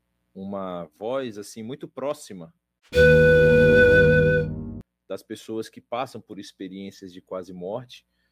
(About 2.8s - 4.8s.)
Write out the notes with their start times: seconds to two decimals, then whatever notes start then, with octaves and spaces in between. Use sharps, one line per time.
2.94 G1 D#2 B4